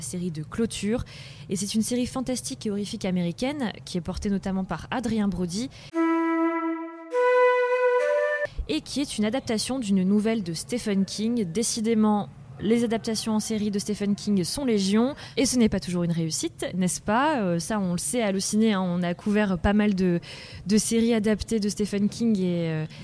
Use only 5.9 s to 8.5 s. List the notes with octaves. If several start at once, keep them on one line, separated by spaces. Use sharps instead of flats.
E4
B4
D5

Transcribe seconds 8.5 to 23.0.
et qui est une adaptation d'une nouvelle de Stephen King. Décidément, les adaptations en série de Stephen King sont légion et ce n'est pas toujours une réussite, n'est-ce pas? Euh, Ça, on le sait, halluciné. Hein, on a couvert pas mal de, séries adaptées de Stephen King et euh,